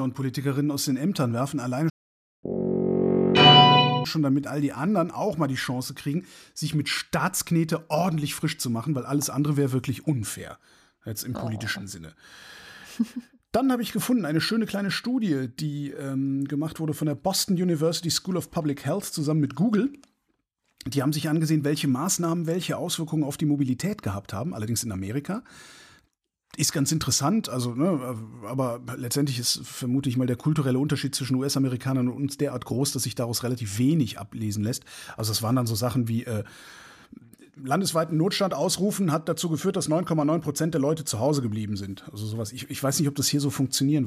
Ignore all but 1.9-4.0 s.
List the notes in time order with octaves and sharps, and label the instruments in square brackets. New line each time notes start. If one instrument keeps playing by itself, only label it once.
[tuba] F#1
[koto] B2 D3 G3 [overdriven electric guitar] B4